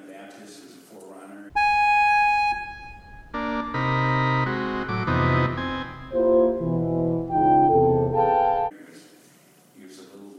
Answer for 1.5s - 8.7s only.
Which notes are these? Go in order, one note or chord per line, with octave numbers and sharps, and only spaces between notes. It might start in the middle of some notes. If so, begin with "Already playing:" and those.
G#5
A#3 D4
C3 D#4 A#4 B5
G#3 C4 F#4
A2 F#3 D6
F2 C3 E3 B3 D#4
C4 G#5
A#3 E4 F4 G4 C5
B2 E3
C#2 C#3 D#4 F4 G5
E2 C3 A4
G#4 B4 F5 G5 A5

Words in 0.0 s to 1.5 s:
the Baptist was a forerunner.